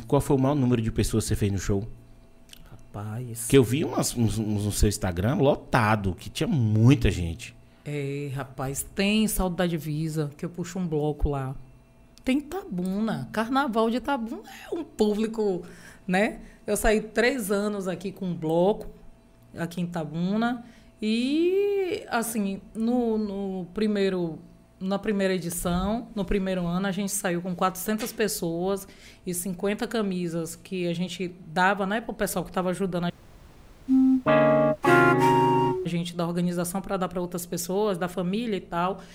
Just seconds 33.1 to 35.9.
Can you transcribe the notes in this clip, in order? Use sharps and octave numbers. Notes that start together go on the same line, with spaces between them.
C4
D3 A#3 C#4 D#5
C3 D#3 C#4 F4 F#4
A#5